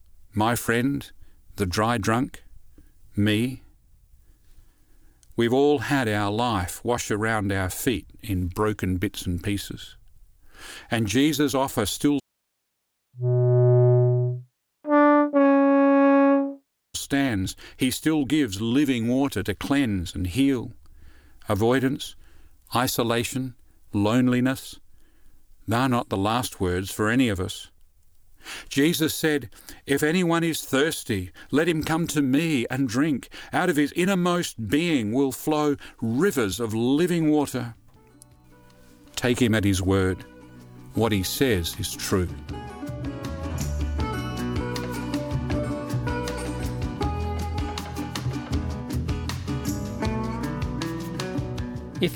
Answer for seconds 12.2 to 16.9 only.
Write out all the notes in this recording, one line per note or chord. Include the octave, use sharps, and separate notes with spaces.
B2
D4
C#4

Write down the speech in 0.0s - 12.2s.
my friend, the dry drunk, me, We've all had our life wash around our feet in broken bits and pieces. And Jesus' offer still